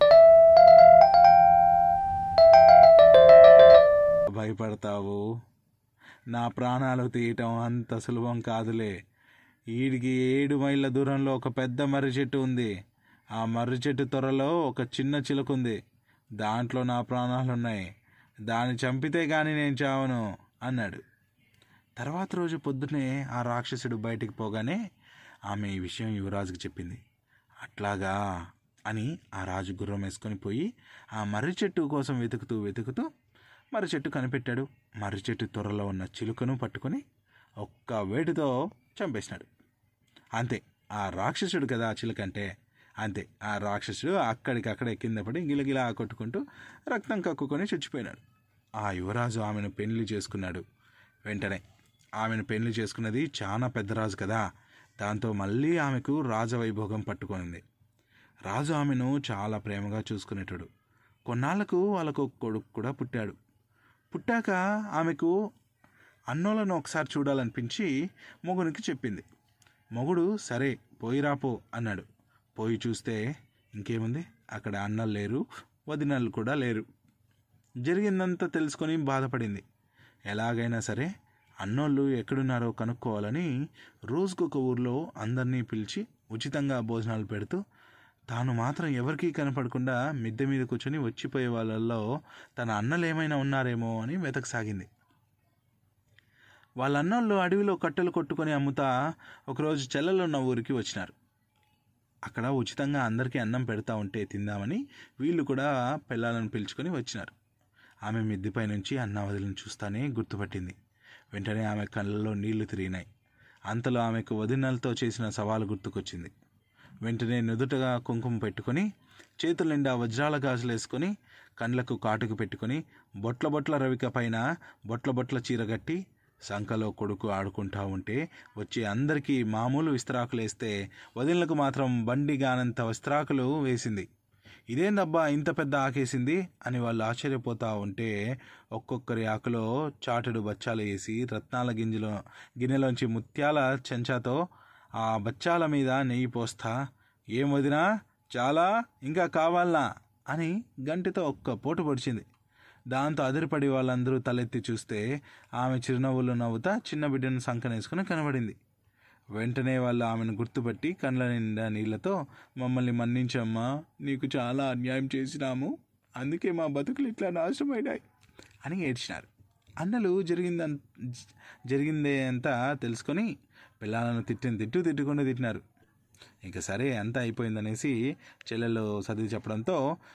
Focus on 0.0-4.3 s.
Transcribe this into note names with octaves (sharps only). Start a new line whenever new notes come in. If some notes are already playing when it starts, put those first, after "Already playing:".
D5
E5
F5
E5
F5
G5
F5
G5
E5
G5
F5
E5
D5
C5
E5
D5
C5
E5
D5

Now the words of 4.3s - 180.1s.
భయపడతావు? నా ప్రాణాలు తీయటం అంత సులభం కాదులే. ఈడికి ఏడు మైళ్ళ దూరంలో ఒక పెద్ద మర్రి చెట్టు ఉంది. ఆ మర్రి చెట్టు త్వరలో ఒక చిన్న చిలుక ఉంది దాంట్లో నా ప్రాణాలు ఉన్నాయి దాన్ని చంపితే కానీ నేను చావను అన్నాడు. తర్వాత రోజు పొద్దునే ఆ రాక్షసుడు బయటికి పోగానే ఆమె ఈ విషయం యువరాజుకి చెప్పింది. అట్లాగా అని ఆ రాజు గుర్రం వేసుకొని పోయి ఆ మర్రి చెట్టు కోసం వెతుకుతూ వెతుకుతూ మర్రి చెట్టు కనిపెట్టాడు. మర్రి చెట్టు త్వరలో ఉన్న చిలుకను పట్టుకొని ఒక్క వేటుతో చంపేసినాడు. అంతే ఆ రాక్షసుడు కదా ఆ చిలుక అంటే. అంతే ఆ రాక్షసుడు అక్కడికక్కడే కింద పడి గిలగిలా కొట్టుకుంటూ రక్తం కక్కుకొని చచ్చిపోయినాడు. ఆ యువరాజు ఆమెను పెళ్ళి చేసుకున్నాడు. వెంటనే ఆమెను పెళ్ళి చేసుకున్నది చాలా పెద్ద రాజు కదా. దాంతో మళ్ళీ ఆమెకు రాజవైభోగం పట్టుకొనింది. రాజు ఆమెను చాలా ప్రేమగా చూసుకునేటాడు. కొన్నాళ్ళకు వాళ్ళకు కొడుకు కూడా పుట్టాడు. పుట్టాక ఆమెకు అన్నోలను ఒకసారి చూడాలనిపించి మొగునికి చెప్పింది. మొగుడు సరే పోయిరాపో అన్నాడు. పోయి చూస్తే ఇంకేముంది? అక్కడ అన్నలు లేరు వదినలు కూడా లేరు. జరిగిందంతా తెలుసుకొని బాధపడింది. ఎలాగైనా సరే అన్నోళ్ళు ఎక్కడున్నారో కనుక్కోవాలని రోజుకొక ఊర్లో అందరినీ పిలిచి ఉచితంగా భోజనాలు పెడుతూ తాను మాత్రం ఎవరికీ కనపడకుండా మిద్దె మీద కూర్చొని వచ్చిపోయే వాళ్ళల్లో తన అన్నలు ఏమైనా ఉన్నారేమో అని వెతకసాగింది. వాళ్ళ అన్నోళ్ళు అడవిలో కట్టెలు కొట్టుకొని అమ్ముతా ఒకరోజు చెల్లెలున్న ఊరికి వచ్చినారు. అక్కడ ఉచితంగా అందరికీ అన్నం పెడతా ఉంటే తిందామని వీళ్ళు కూడా పిల్లలను పిలుచుకొని వచ్చినారు. ఆమె మిద్దిపై నుంచి అన్న వదిలిని చూస్తానే గుర్తుపట్టింది. వెంటనే ఆమె కళ్ళలో నీళ్ళు తిరిగినాయి. అంతలో ఆమెకు వదినలతో చేసిన సవాలు గుర్తుకొచ్చింది. వెంటనే నుదుటగా కుంకుమ పెట్టుకొని చేతుల నిండా వజ్రాల గాజులు వేసుకొని కండ్లకు కాటుకు పెట్టుకొని బొట్ల బొట్ల రవిక పైన బొట్ల బొట్ల చీర కట్టి సంఖలో కొడుకు ఆడుకుంటా ఉంటే వచ్చి అందరికీ మామూలు విస్తరాకులు వేస్తే వదినలకు మాత్రం బండి గానంత విస్తరాకులు వేసింది. ఇదేందబ్బా ఇంత పెద్ద ఆకేసింది? అని వాళ్ళు ఆశ్చర్యపోతా ఉంటే ఒక్కొక్కరి ఆకులో చాటుడు బచ్చాలు వేసి రత్నాల గింజలో గిన్నెలోంచి ముత్యాల చెంచాతో ఆ బచ్చాల మీద నెయ్యి పోస్తా. ఏం చాలా? ఇంకా కావాలనా? అని గంటితో ఒక్క పోటు పొడిచింది. దాంతో అదిరిపడి వాళ్ళందరూ తలెత్తి చూస్తే ఆమె చిరునవ్వులు నవ్వుతా చిన్న బిడ్డను సంకనేసుకుని కనబడింది. వెంటనే వాళ్ళు ఆమెను గుర్తుపట్టి కండ్ల నిండా నీళ్ళతో మమ్మల్ని మన్నించమ్మా నీకు చాలా అన్యాయం చేసినాము. అందుకే మా బతుకులు ఇట్లా నాశనమైనాయి. అని ఏడ్చినారు. అన్నలు జరిగిందం జరిగిందే అంతా తెలుసుకొని పిల్లలను తిట్టిన తిట్టు తిట్టుకుండా తిట్టినారు. ఇంకా సరే అంతా అయిపోయిందనేసి చెల్లెలు చదివి చెప్పడంతో